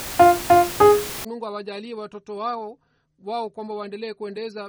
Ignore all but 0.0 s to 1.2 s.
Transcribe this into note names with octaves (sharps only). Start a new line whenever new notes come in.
F4
F4
G#4